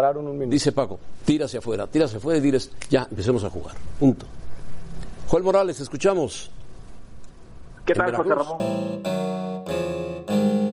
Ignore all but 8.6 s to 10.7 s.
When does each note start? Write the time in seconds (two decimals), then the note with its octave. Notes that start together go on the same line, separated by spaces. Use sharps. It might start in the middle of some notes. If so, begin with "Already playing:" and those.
Already playing: A2 E3 G3 C4 D#4
9.05 F#2 D#3 F#3
9.67 E2 C#3 F3
10.28 G#2 D#3 G3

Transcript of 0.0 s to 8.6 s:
Pararon un minuto. Dice Paco, tira hacia afuera, tira hacia afuera y diles, ya, empecemos a jugar. Punto. Joel Morales, escuchamos. ¿Qué tal, José. Ramón?